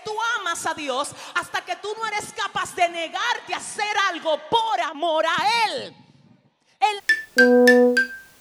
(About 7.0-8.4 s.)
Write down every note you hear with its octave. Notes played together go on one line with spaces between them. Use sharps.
A6
B3 G6
A6
G6